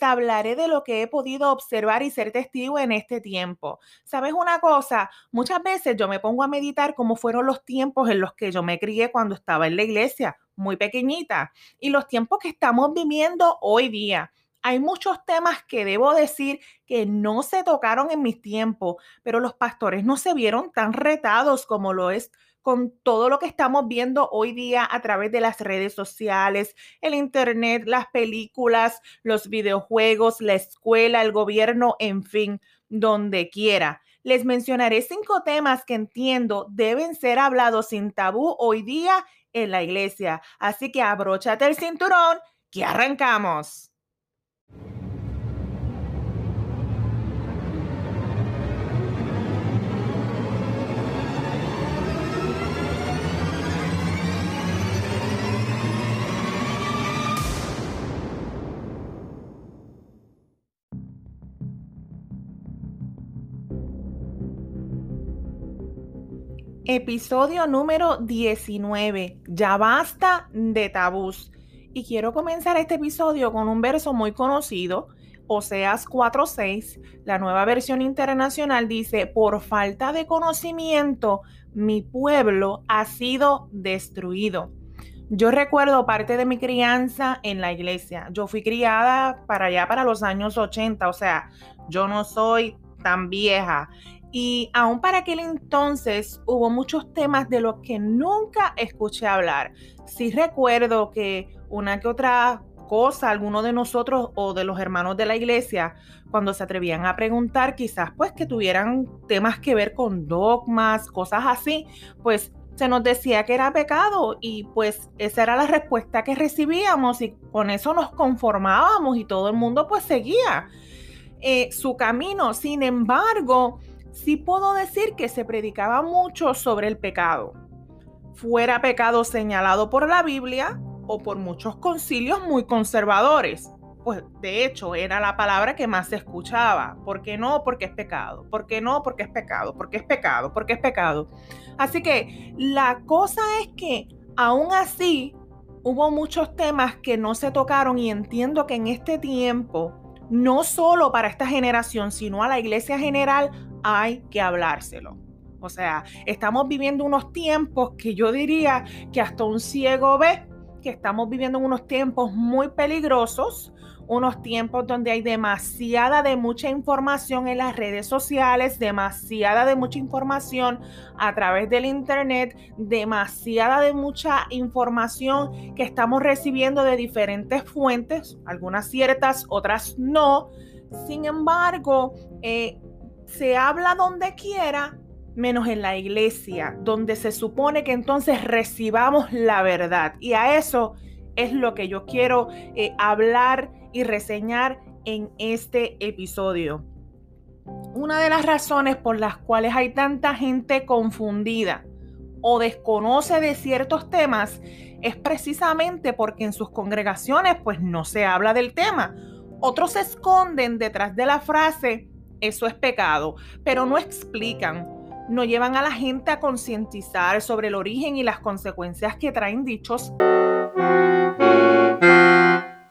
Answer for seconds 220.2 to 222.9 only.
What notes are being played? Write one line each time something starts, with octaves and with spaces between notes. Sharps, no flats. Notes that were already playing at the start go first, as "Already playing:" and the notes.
Already playing: F#3 C4 F#4 A4 D#5
F3 C4 F#4
A#2 A3 C#4 F#4
F3 C4 F#4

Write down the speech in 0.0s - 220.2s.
hablaré de lo que he podido observar y ser testigo en este tiempo. ¿Sabes una cosa? Muchas veces yo me pongo a meditar cómo fueron los tiempos en los que yo me crié cuando estaba en la iglesia, muy pequeñita, y los tiempos que estamos viviendo hoy día. Hay muchos temas que debo decir que no se tocaron en mis tiempos, pero los pastores no se vieron tan retados como lo es con todo lo que estamos viendo hoy día a través de las redes sociales, el Internet, las películas, los videojuegos, la escuela, el gobierno, en fin, donde quiera. Les mencionaré cinco temas que entiendo deben ser hablados sin tabú hoy día en la iglesia. Así que abróchate el cinturón, que arrancamos. Episodio número 19. Ya basta de tabús. Y quiero comenzar este episodio con un verso muy conocido Oseas 4:6, la nueva versión internacional dice, por falta de conocimiento, mi pueblo ha sido destruido. Yo recuerdo parte de mi crianza en la iglesia. Yo fui criada para allá, para los años 80, o sea, yo no soy tan vieja. Y aún para aquel entonces hubo muchos temas de los que nunca escuché hablar. Sí recuerdo que una que otra cosa, alguno de nosotros o de los hermanos de la iglesia, cuando se atrevían a preguntar, quizás pues que tuvieran temas que ver con dogmas, cosas así, pues se nos decía que era pecado y pues esa era la respuesta que recibíamos y con eso nos conformábamos y todo el mundo pues seguía eh, su camino. Sin embargo, sí puedo decir que se predicaba mucho sobre el pecado. Fuera pecado señalado por la Biblia o por muchos concilios muy conservadores. Pues de hecho era la palabra que más se escuchaba. ¿Por qué no? Porque es pecado. ¿Por qué no? Porque es pecado. Porque es pecado. Porque es pecado. Así que la cosa es que aún así hubo muchos temas que no se tocaron y entiendo que en este tiempo, no solo para esta generación, sino a la iglesia general, hay que hablárselo. O sea, estamos viviendo unos tiempos que yo diría que hasta un ciego ve que estamos viviendo en unos tiempos muy peligrosos, unos tiempos donde hay demasiada de mucha información en las redes sociales, demasiada de mucha información a través del internet, demasiada de mucha información que estamos recibiendo de diferentes fuentes, algunas ciertas, otras no. Sin embargo, eh, se habla donde quiera, menos en la iglesia, donde se supone que entonces recibamos la verdad. Y a eso es lo que yo quiero eh, hablar y reseñar en este episodio. Una de las razones por las cuales hay tanta gente confundida o desconoce de ciertos temas es precisamente porque en sus congregaciones pues no se habla del tema. Otros se esconden detrás de la frase eso es pecado, pero no explican, no llevan a la gente a concientizar sobre el origen y las consecuencias que traen dichos